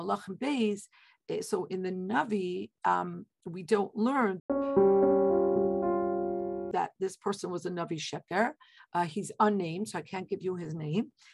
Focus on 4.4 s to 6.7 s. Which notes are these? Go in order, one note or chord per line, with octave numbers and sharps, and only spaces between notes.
C#4
G3
C#4
F4
G3
F4